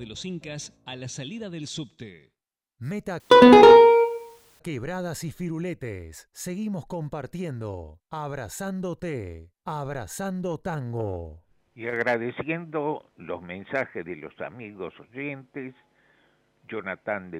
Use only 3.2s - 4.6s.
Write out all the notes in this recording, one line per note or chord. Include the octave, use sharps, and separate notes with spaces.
B4
B3
G#4
A#4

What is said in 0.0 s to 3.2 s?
de los Incas, a la salida del subte. Meta